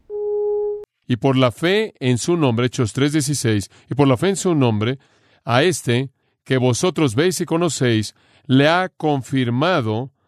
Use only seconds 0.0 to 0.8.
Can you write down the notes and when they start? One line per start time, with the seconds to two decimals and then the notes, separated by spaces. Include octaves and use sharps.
0.11 G#4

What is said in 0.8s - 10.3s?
y por la fe en su nombre, Hechos 3:16, y por la fe en su nombre, a este que vosotros veis y conocéis, le ha confirmado